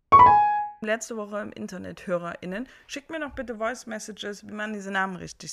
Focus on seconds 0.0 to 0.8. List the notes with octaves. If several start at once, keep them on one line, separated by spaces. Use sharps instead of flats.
C#6
B5
G#5